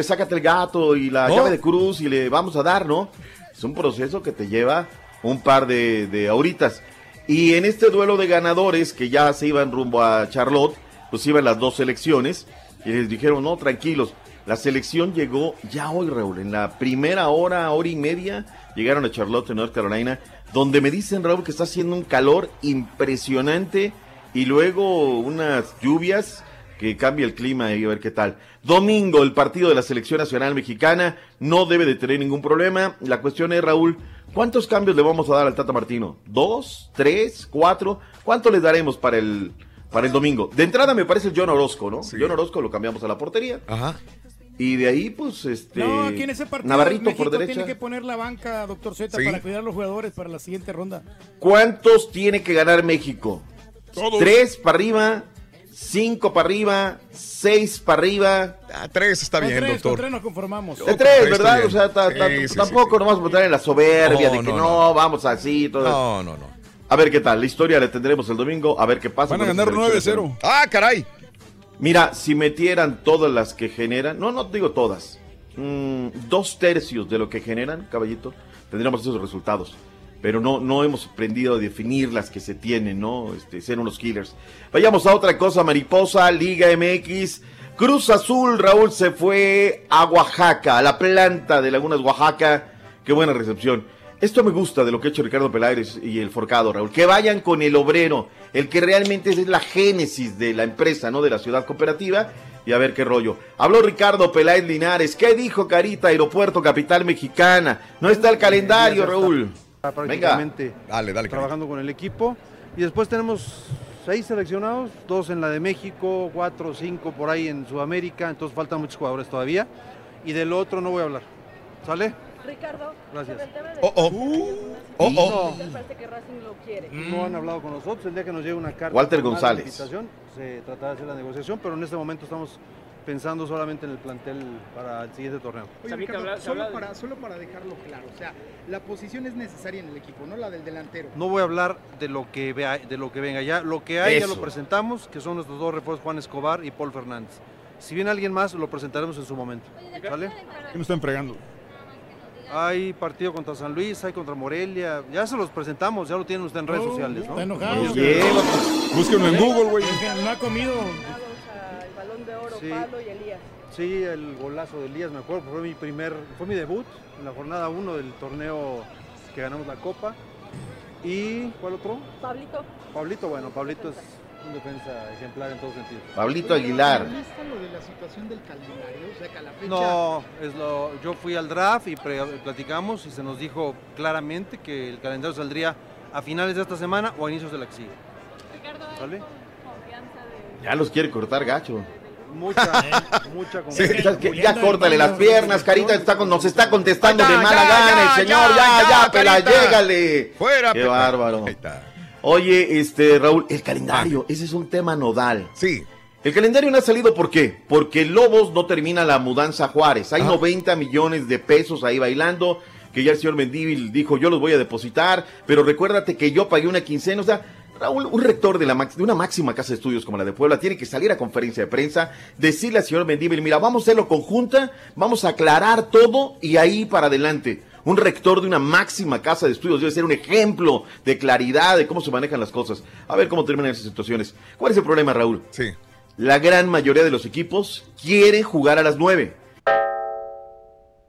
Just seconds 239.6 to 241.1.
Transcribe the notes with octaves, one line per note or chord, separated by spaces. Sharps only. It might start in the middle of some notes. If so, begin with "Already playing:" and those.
F#4 A4 C#5 E5 G5 E6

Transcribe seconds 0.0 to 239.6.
sácate el gato y la No. llave de cruz y le vamos a dar, ¿no? Es un proceso que te lleva un par de, de horitas. Y en este duelo de ganadores que ya se iban rumbo a Charlotte, pues iban las dos selecciones y les dijeron, no, tranquilos. La selección llegó ya hoy, Raúl, en la primera hora, hora y media, llegaron a Charlotte, en North Carolina, donde me dicen, Raúl, que está haciendo un calor impresionante y luego unas lluvias que cambia el clima y a ver qué tal. Domingo, el partido de la selección nacional mexicana no debe de tener ningún problema. La cuestión es, Raúl, ¿cuántos cambios le vamos a dar al Tata Martino? ¿Dos? ¿Tres? ¿Cuatro? ¿Cuánto les daremos para el, para el domingo? De entrada me parece el John Orozco, ¿no? John Orozco lo cambiamos a la portería. Ajá. Y de ahí, pues, este... No, aquí en ese partido Navarrito México por derecha. tiene que poner la banca, doctor Z, Sí. para cuidar a los jugadores para la siguiente ronda. ¿Cuántos tiene que ganar México? Todos. ¿Tres para arriba? ¿Cinco para arriba? ¿Seis para arriba? Ah, tres está bien, tres, doctor. con tres nos conformamos. De tres, ¿verdad? O sea, ta- ta- Sí, sí, tampoco nos vamos a botar en la soberbia No, de que no, no, no. vamos así. Todo No, no, no. A ver qué tal. La historia la tendremos el domingo. A ver qué pasa. Van a ganar selección. 9-0. Ah, caray. Mira, si metieran todas las que generan, no, no digo todas, mm, dos tercios de lo que generan, caballito, tendríamos esos resultados. Pero no, no hemos aprendido a definir las que se tienen, ¿no? Este, ser unos killers. Vayamos a otra cosa, mariposa, Liga MX. Cruz Azul, Raúl, se fue a Oaxaca, a la planta de Lagunas, Oaxaca. Qué buena recepción. Esto me gusta de lo que ha hecho Ricardo Peláez y el Forcado, Raúl. Que vayan con el obrero, el que realmente es la génesis de la empresa, ¿no? De la ciudad cooperativa. Y a ver qué rollo. Habló Ricardo Peláez Linares. ¿Qué dijo Carita, aeropuerto, capital mexicana? No está el calendario, Raúl. Venga. prácticamente Dale, dale. trabajando con el equipo. Y después tenemos seis seleccionados, dos en la de México, cuatro o cinco por ahí en Sudamérica, entonces faltan muchos jugadores todavía. Y del otro no voy a hablar. ¿Sale? Ricardo, Gracias. sobre el tema de Oh, oh. Oh, Oh, oh. Parece que Racing lo quiere. No han hablado con nosotros, el día que nos llegue una carta Walter formal de González. invitación, se tratará de hacer la negociación, pero en este momento estamos pensando solamente en el plantel para el siguiente torneo. Oye, Ricardo, solo, para, solo para dejarlo claro, o sea, la posición es necesaria en el equipo, no la del delantero. No voy a hablar de lo que vea, de lo que venga ya, lo que hay ya lo presentamos, que son nuestros dos refuerzos Juan Escobar y Paul Fernández. Si viene alguien más, lo presentaremos en su momento. ¿Sale? ¿Qué me están fregando? Hay partido contra San Luis, hay contra Morelia, ya se los presentamos, ya lo tienen usted en redes Oh, sociales, ¿no? está enojado. Búsquenlo en Google, güey. No ha comido. Balón de oro, Sí. Pablo y Elías. Sí, el golazo de Elías, me acuerdo, fue mi primer, fue mi debut en la jornada 1 del torneo que ganamos la Copa. ¿Y cuál otro? Pablito. Pablito, bueno, Pablito es un defensa ejemplar en todos sentidos. Pablito Aguilar. ¿Viste lo de la situación del calendario? O sea, que a la fecha... No, es lo, yo fui al draft y pre- platicamos y se nos dijo claramente que el calendario saldría a finales de esta semana o a inicios de la que sigue. ¿Sale? Ya los quiere cortar gacho. Mucha, mucha Sí, ya, córtale las piernas, Carita está con- nos está contestando de mala ya, gana ya, el señor, ya, ya, ya, ya, pela, llégale. Fuera, Qué Pepe. bárbaro. Ahí está. Oye, este, Raúl, el calendario, ese es un tema nodal. Sí. El calendario no ha salido, ¿por qué? Porque Lobos no termina la mudanza a Juárez. Hay 90 millones de pesos ahí bailando, que ya el señor Mendívil dijo, yo los voy a depositar, pero recuérdate que yo pagué una quincena, o sea, Raúl, un rector de, la, de una máxima casa de estudios como la de Puebla tiene que salir a conferencia de prensa, decirle al señor Mendívil, mira, vamos a hacerlo conjunta, vamos a aclarar todo y ahí para adelante. Un rector de una máxima casa de estudios debe ser un ejemplo de claridad, de cómo se manejan las cosas. A ver cómo terminan esas situaciones. ¿Cuál es el problema, Raúl? Sí. La gran mayoría de los equipos quiere jugar a las 9.